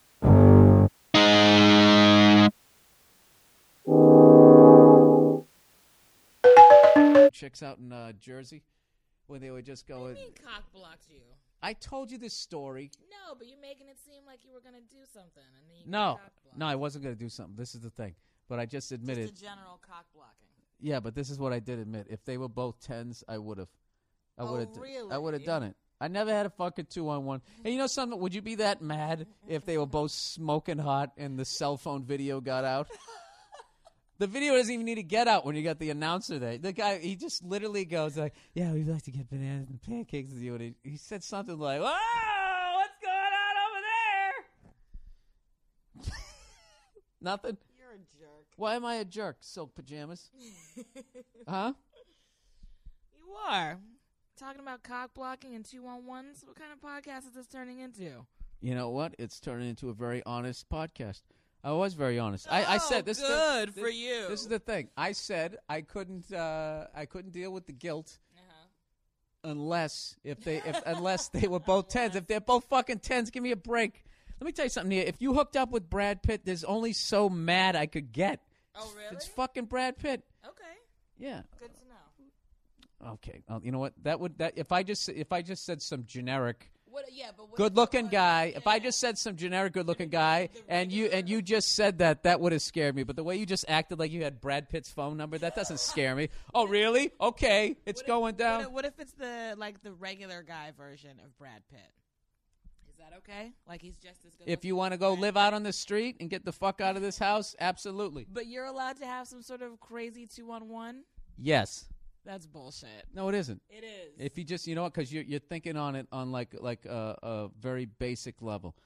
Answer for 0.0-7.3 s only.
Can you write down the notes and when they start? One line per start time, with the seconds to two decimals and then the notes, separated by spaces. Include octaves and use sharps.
0.23 G1
1.15 G#3 D#4
3.88 D#3 B3 C#4 G4 G#4
6.44 B4
6.57 G#5
6.70 D5
6.83 D#5
6.96 D4
7.15 C#5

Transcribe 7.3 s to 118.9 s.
chicks out in uh, Jersey, when they were just going. What do you mean cock blocked you? I told you this story. No, but you're making it seem like you were gonna do something, and then you No, got cock blocked. no, I wasn't going to do something. This is the thing. But I just admitted. Just a general cock blocking. Yeah, but this is what I did admit. If they were both tens, I would have. I Oh, would have. really? I would have done it. I never had a fucking two on one. And you know something? Would you be that mad if they were both smoking hot and the cell phone video got out? The video doesn't even need to get out when you got the announcer there. The guy, he just literally goes like, "Yeah, we'd like to get bananas and pancakes with you." And he, he said something like, "Whoa, what's going on over there?" Nothing. You're a jerk. Why am I a jerk? Silk pajamas. huh? You are talking about cock blocking and two on ones. What kind of podcast is this turning into? You know what? It's turning into a very honest podcast. I was very honest. I, I Oh, said this. is the- good this- for you. This is the thing. I said I couldn't. Uh, I couldn't deal with the guilt Uh-huh. unless if they if unless they were both tens. If they're both fucking tens, give me a break. Let me tell you something here. If you hooked up with Brad Pitt, there's only so mad I could get. Oh, really? It's fucking Brad Pitt. Okay, Yeah. good to know. Okay, well, you know what? That would that if I just if I just said some generic What? Yeah, but what good looking guy, if I just said some generic good looking guy and you and you just said that, that would have scared me. But the way you just acted like you had Brad Pitt's phone number, that doesn't scare me. Oh, really? Okay, it's going What down. if, what if it's the like the regular guy version of Brad Pitt? Is that okay? Like he's just as good. If you want to go live out on the street and get the fuck out of this house, absolutely. but you're allowed to have some sort of crazy two on one. Yes. That's bullshit. No, it isn't. It is. If you just, you know what, because you're you're thinking on it on like like a, a very basic level.